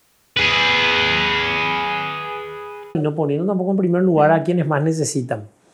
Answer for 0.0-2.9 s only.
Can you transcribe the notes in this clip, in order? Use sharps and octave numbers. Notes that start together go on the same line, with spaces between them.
G#4 B4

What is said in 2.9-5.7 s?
y no poniendo tampoco en primer lugar a quienes más necesitan.